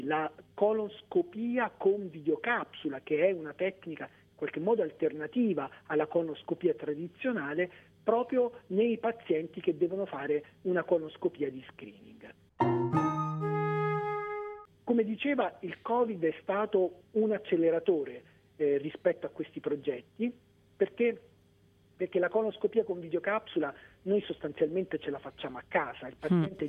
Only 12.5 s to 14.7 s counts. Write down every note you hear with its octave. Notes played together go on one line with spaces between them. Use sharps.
B2 F4 A#5
D#3 D#4 A5 D#6
G#4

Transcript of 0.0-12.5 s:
la colonscopia con videocapsula che è una tecnica in qualche modo alternativa alla colonoscopia tradizionale proprio nei pazienti che devono fare una colonoscopia di screening.